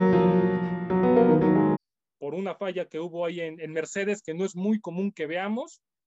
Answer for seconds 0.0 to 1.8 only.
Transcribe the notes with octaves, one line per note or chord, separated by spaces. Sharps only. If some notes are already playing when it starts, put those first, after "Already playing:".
Already playing: F#3 A#3
F3
F#3
B3
A#3
D#3
F#3
G#3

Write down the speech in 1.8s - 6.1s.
por una falla que hubo ahí en, Mercedes, que no es muy común que veamos,